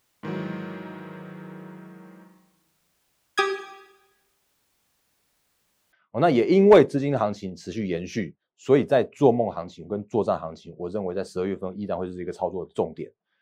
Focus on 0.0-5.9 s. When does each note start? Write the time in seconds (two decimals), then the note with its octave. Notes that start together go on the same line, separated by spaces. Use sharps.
0.23 G#2 D#3 E3 F#3
3.38 G4 D#6 G#6